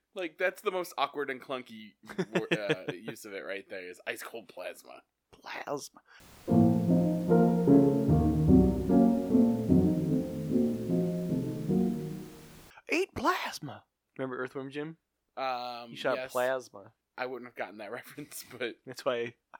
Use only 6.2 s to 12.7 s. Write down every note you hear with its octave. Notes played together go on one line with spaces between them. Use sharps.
A2 F3 A#3 F4 C5
F3 C4 D#4
F3 A#3 F4 A#4
C#3 A3 C#4 F4
D#2 D#3 A#3
C2 C3 F#3
F#3 A#3 C#4
A#2 A3 C4
F2 D#3 F#3 C4 D#4
D#3 A3 C4
A#2 A3 C4 D#4 F#4
F3 C4 F#4 C5 D#5
C3 D#3 A3 D#4 A4
D#3 F#3 A#3 F4 A#4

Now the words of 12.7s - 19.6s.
Eat plasma. Remember Earthworm Jim? Um, He shot yes, plasma. I wouldn't have gotten that reference, but That's why.